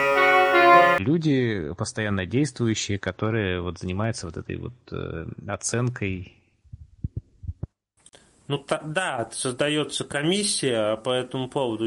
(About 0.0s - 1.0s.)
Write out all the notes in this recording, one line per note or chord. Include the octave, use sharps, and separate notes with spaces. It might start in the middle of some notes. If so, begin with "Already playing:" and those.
Already playing: C#3
F#4
F4
F3